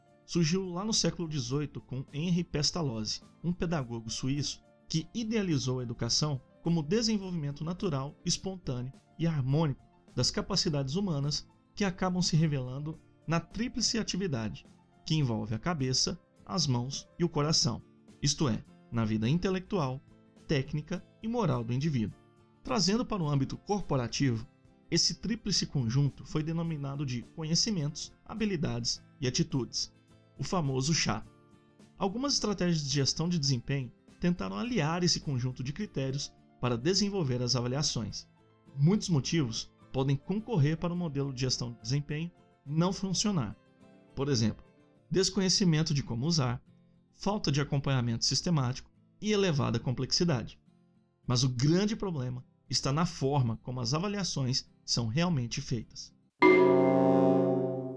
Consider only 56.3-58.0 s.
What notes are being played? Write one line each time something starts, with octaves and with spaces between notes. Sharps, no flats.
F#2 C3 D#4 F#4